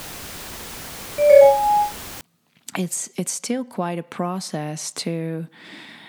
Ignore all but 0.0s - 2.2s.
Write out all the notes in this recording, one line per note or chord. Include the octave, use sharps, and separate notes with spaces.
D5
C#5
G#5